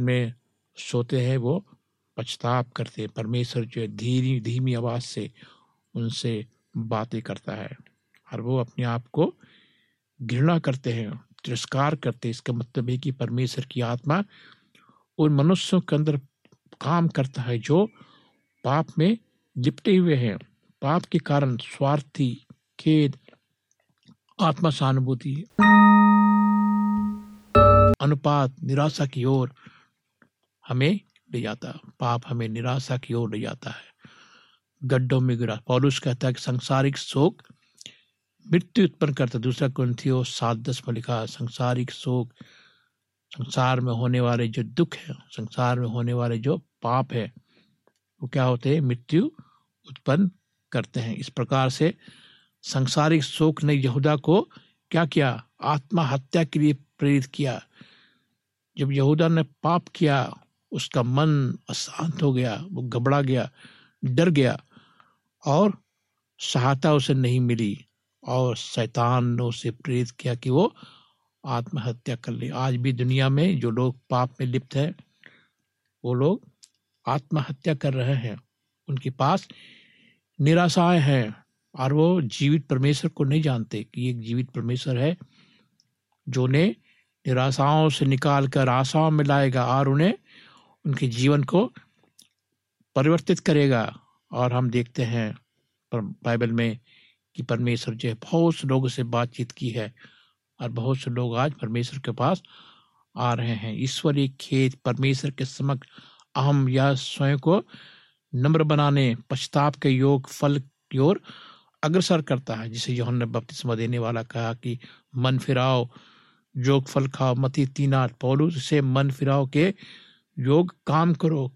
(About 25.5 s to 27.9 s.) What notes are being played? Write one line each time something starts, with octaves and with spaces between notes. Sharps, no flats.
G#3 A#5 D#6 A#6
B1 G2 A#3 G#4 D5 E6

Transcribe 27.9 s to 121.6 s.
अनुपात, निराशा की ओर हमें ले जाता पाप हमें निराशा की ओर ले जाता है। गड्ढों में गिरा। पौलुस कहता है कि संसारिक शोक मृत्यु उत्पन्न करता। दूसरा ग्रंथियो सात दस में लिखा, संसारिक शोक संसार में होने वाले जो दुख है, संसार में होने वाले जो पाप है, वो क्या होते हैं? मृत्यु उत्पन्न करते हैं। इस प्रकार से संसारिक शोक ने यहूदा को क्या किया? आत्महत्या के लिए प्रेरित किया। जब यहूदा ने पाप किया, उसका मन अशांत हो गया, वो घबरा गया, डर गया और सहायता उसे नहीं मिली। और शैतान ने उसे प्रेरित किया कि वो आत्महत्या कर ले। आज भी दुनिया में जो लोग पाप में लिप्त है, वो लोग आत्महत्या कर रहे हैं। उनके पास निराशाएँ हैं और वो जीवित परमेश्वर को नहीं जानते कि एक जीवित परमेश्वर है, जो उन्हें निराशाओं से निकाल कर आशाओं में लाएगा और उन्हें उनके जीवन को परिवर्तित करेगा। और हम देखते हैं बाइबल में कि परमेश्वर जो है बहुत से लोगों से बातचीत की है और बहुत से लोग आज परमेश्वर के पास आ रहे हैं। ईश्वरीय खेत, परमेश्वर के समक्ष अहम या स्वयं को नम्र बनाने, पश्चाताप के योग, फल की ओर अग्रसर करता है, जिसे योहन ने बपतिस्मा देने वाला कहा कि मन फिराओ, योग, फल खाओ, मती तीना पौलू से मन फिराओ के योग काम करो,